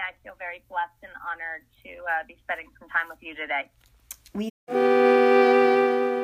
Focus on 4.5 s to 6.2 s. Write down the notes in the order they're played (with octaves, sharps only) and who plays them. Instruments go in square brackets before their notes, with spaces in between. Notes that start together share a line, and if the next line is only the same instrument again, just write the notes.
[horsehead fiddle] B3 G4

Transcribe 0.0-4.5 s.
I feel very blessed and honored to uh, be spending some time with you today. we